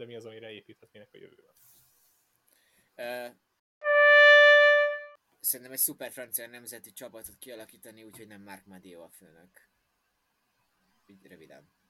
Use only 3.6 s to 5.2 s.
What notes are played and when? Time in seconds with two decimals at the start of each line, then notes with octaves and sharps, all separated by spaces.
3.84 D5